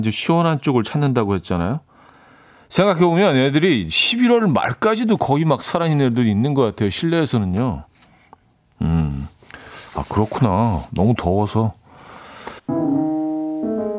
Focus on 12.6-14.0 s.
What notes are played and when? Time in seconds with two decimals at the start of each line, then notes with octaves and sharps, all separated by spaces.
12.69 E3
12.76 D#3
12.83 C#3
12.92 D#3
13.63 A3
13.78 G#3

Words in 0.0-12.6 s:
좀 시원한 쪽을 찾는다고 했잖아요. 생각해 보면 얘네들이 11월 말까지도 거의 막 살아있는 애들이 있는 것 같아요. 실내에서는요. 음, 아 그렇구나. 너무 더워서.